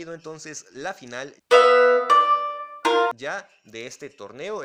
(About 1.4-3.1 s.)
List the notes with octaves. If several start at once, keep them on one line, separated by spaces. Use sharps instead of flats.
B3 E5 F5
D5
F4 A#4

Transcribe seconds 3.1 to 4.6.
ya de este torneo,